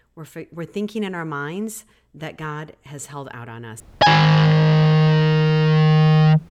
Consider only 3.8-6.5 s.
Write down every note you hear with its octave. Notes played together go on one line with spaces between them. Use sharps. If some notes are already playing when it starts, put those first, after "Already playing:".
D#3 G#5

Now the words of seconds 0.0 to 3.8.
We're, we're thinking in our minds that God has held out on us.